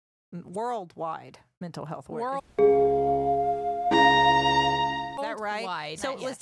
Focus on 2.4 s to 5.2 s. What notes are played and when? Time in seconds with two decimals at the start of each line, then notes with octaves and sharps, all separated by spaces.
2.59 C#2 G#4 F5
3.91 C#2 E4 G#4 A#5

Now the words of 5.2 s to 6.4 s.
Is that right? Worldwide, So it was yes.